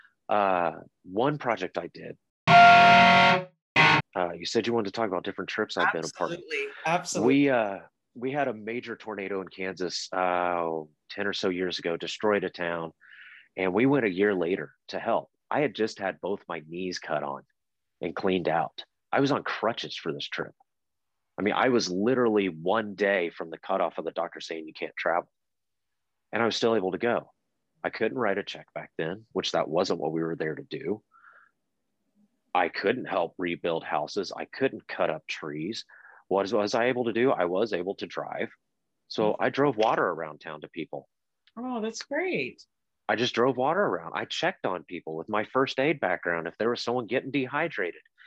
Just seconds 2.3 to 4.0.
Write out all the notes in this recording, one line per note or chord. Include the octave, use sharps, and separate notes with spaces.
F#3 F5
D#3 D4